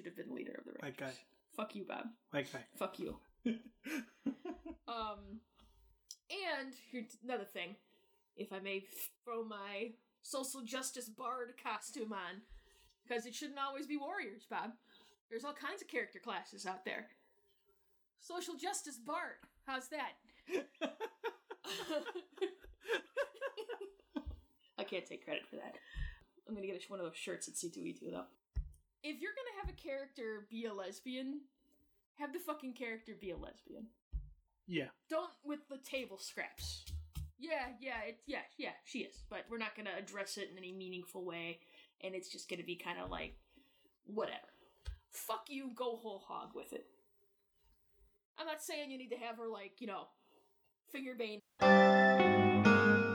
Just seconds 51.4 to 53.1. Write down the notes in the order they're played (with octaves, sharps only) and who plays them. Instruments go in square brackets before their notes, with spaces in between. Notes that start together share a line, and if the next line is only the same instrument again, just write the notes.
[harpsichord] G3 [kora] C4 D4 C5 [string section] E5 A6
[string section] G#2 [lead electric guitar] F#4
[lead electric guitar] G#3 [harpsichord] A#3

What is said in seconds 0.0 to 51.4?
have been the leader of the Rangers. white guy, Fuck you, Bob. white guy. Fuck you. Um, and here's another thing, if I may throw my social justice bard costume on, because it shouldn't always be warriors, Bob. There's all kinds of character classes out there. Social justice bard. How's that? I can't take credit for that. I'm gonna get one of those shirts at C2E2 though. If you're gonna have a character be a lesbian, have the fucking character be a lesbian. yeah, Don't with the table scraps. Yeah, yeah, it's yeah, yeah, she is. But we're not gonna address it in any meaningful way, and it's just gonna be kind of like, whatever. Fuck you, go whole hog with it. I'm not saying you need to have her like, you know, finger bane